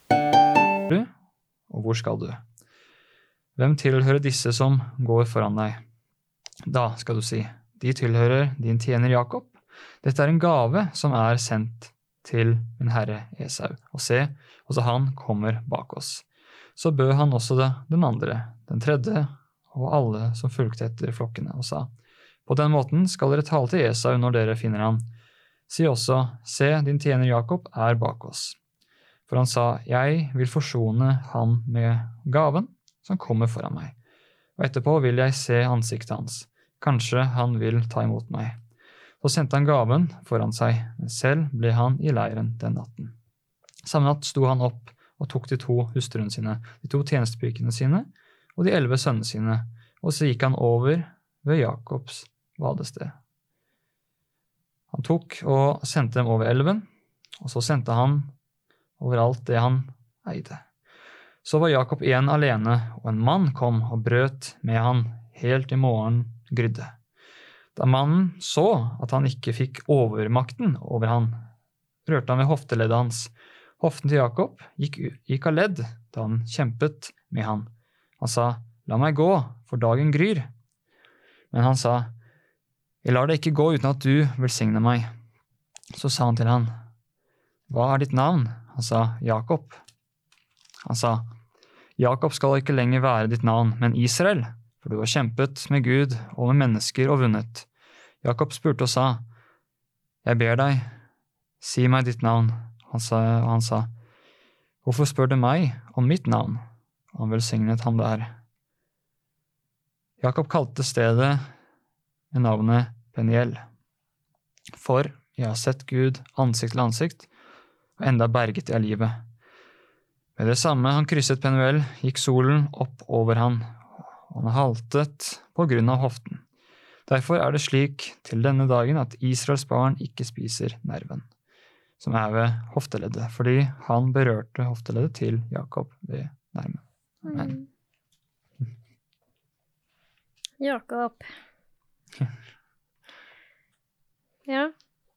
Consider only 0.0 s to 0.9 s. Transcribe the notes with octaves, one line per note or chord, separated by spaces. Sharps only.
D3 F#5
G5
G3 A5